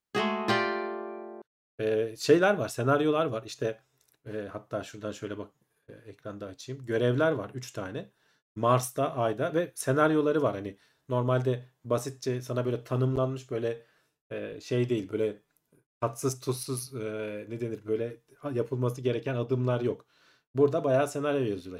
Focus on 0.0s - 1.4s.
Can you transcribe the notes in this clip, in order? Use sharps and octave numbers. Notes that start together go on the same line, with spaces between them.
G#3 A3 F#4 G#4
F4 G4 D5 G5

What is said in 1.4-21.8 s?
E, şeyler var, senaryolar var. İşte e, hatta şuradan şöyle bak e, ekranda açayım. Görevler var 3 tane. Mars'ta, Ay'da ve senaryoları var. Hani normalde basitçe sana böyle tanımlanmış böyle e, şey değil böyle tatsız tuzsuz e, ne denir böyle yapılması gereken adımlar yok. Burada bayağı senaryo yazıyorlar.